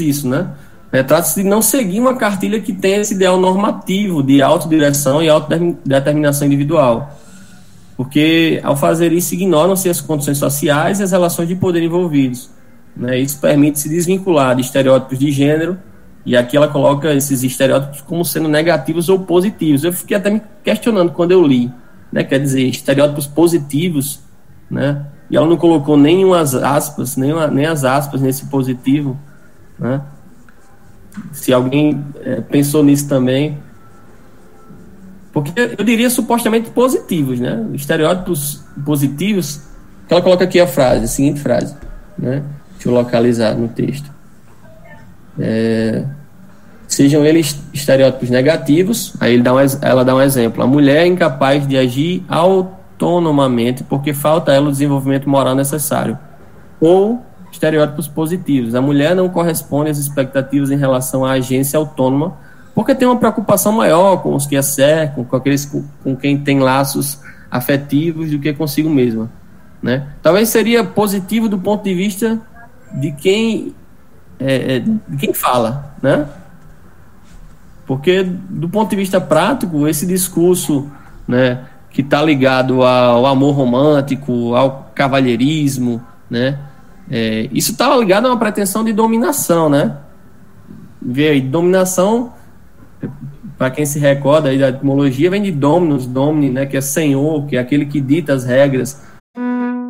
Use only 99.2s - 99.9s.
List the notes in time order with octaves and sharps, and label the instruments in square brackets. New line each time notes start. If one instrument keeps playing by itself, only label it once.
[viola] B3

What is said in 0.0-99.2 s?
isso, né? É, Trata-se de não seguir uma cartilha que tenha esse ideal normativo de autodireção e autodeterminação individual. Porque, ao fazer isso, ignoram-se as condições sociais e as relações de poder envolvidos. Né? Isso permite se desvincular de estereótipos de gênero, e aqui ela coloca esses estereótipos como sendo negativos ou positivos. Eu fiquei até me questionando quando eu li. Né? Quer dizer, estereótipos positivos, né? e ela não colocou nem umas aspas, nem, uma, nem as aspas nesse positivo. Né? se alguém é, pensou nisso também. Porque eu diria supostamente positivos, né? Estereótipos positivos. Ela coloca aqui a frase, a seguinte frase, né? Deixa eu localizar no texto. É, sejam eles estereótipos negativos, aí dá um, ela dá um exemplo. A mulher é incapaz de agir autonomamente porque falta a ela o desenvolvimento moral necessário. Ou estereótipos positivos. A mulher não corresponde às expectativas em relação à agência autônoma, porque tem uma preocupação maior com os que a cercam, com aqueles com, com quem tem laços afetivos do que consigo mesma. Né? Talvez seria positivo do ponto de vista de quem, é, é de quem fala, né? Porque do ponto de vista prático, esse discurso, né, que está ligado ao amor romântico, ao cavalheirismo, né, é, isso estava ligado a uma pretensão de dominação, né? Aí, dominação, para quem se recorda aí da etimologia, vem de dominus, domini, né? Que é senhor, que é aquele que dita as regras,